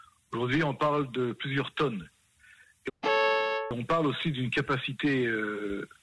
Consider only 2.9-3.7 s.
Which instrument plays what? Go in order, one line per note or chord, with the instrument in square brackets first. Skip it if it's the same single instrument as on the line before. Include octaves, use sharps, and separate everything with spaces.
[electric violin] A4 C#5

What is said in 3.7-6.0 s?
on parle aussi d'une capacité